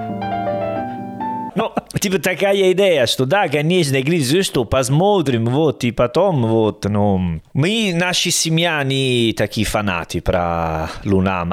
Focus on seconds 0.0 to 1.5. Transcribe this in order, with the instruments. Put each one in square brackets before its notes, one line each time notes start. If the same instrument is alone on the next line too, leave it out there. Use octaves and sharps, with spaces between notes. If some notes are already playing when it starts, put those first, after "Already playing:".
Already playing: [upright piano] A2 F5
G3
G5
A2 F5
D5
G3
E5
B2 G5
G3
B2 A5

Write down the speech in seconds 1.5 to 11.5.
ну, типа такая идея, что да, конечно, говорит, что посмотрим, вот, и потом, вот, ну, мы, наша семья, не такие фанаты про Лунам.